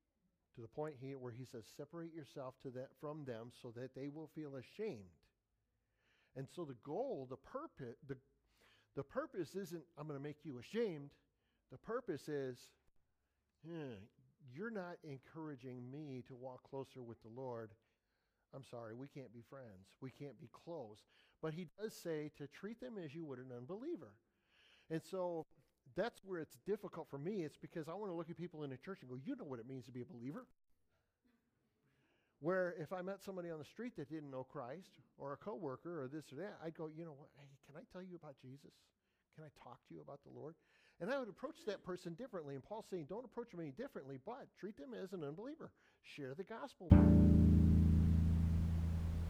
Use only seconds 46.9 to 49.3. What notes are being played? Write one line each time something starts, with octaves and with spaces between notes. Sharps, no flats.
E2 A2 G3 D4